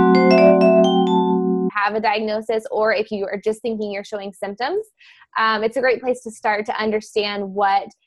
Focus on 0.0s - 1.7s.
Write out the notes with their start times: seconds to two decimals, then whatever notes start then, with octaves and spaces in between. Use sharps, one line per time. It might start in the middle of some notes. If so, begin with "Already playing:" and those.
Already playing: F#3 A3 C4 F#4
0.15 C5
0.31 E5
0.38 D5
0.61 E5
0.84 G5
1.07 A5